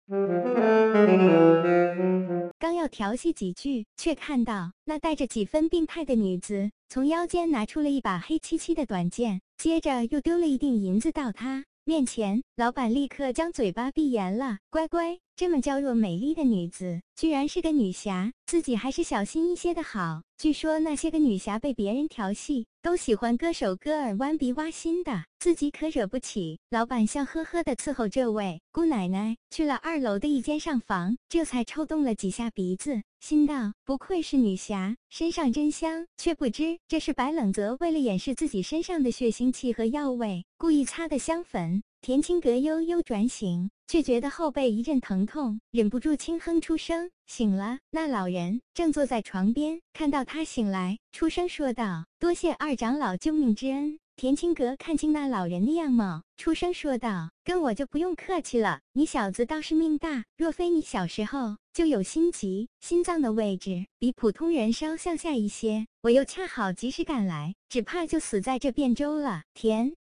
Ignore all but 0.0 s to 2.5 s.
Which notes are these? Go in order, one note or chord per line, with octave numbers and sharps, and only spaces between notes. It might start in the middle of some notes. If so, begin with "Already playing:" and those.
G3
F3
B3
A#3
A3
G#3
F#3
F#3
E3
F3
F#3
F3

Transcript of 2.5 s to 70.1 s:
刚要调戏几句，却看到那带着几分病态的女子从腰间拿出了一把黑漆漆的短剑，接着又丢了一锭银子到他面前。老板立刻将嘴巴闭严了，乖乖。这么娇弱美丽的女子，居然是个女侠，自己还是小心一些的好。据说那些个女侠被别人调戏，都喜欢割手割耳、弯鼻挖心的，自己可惹不起。老板笑呵呵的伺候这位姑奶奶去了二楼的一间上房，这才抽动了几下鼻子，心道：不愧是女侠，身上真香。却不知这是白冷泽为了掩饰自己身上的血腥气和药味，故意擦的香粉。田青阁悠悠转醒。却觉得后背一阵疼痛，忍不住轻哼出声。醒了，那老人正坐在床边，看到他醒来，出声说道：“多谢二长老救命之恩。”田青阁看清那老人的样貌，出声说道：“跟我就不用客气了，你小子倒是命大。若非你小时候就有心疾，心脏的位置比普通人稍向下一些，我又恰好及时赶来，只怕就死在这汴州了。”田。